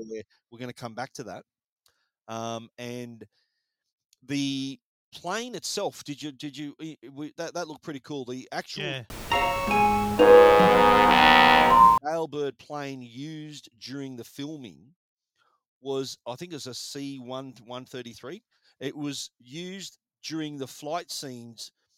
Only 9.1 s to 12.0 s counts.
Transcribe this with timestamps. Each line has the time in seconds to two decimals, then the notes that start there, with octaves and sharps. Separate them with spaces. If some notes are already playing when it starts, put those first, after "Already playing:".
9.32 C#5 F5 A#5 C#6 E6
9.67 G#2 G#5
10.19 G#2 D#4 F4 B4 C#5
10.59 F#3 B3 D#4
11.07 D#2
11.66 A#5 C6